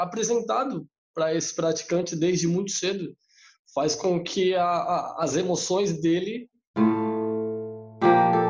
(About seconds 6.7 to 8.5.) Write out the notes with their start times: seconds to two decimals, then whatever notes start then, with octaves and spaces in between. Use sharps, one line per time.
6.76 A2 A3 F4
8.01 A#2 F3 A#3 G4
8.33 A4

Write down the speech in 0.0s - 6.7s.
apresentado para esse praticante desde muito cedo faz com que a, a, as emoções dele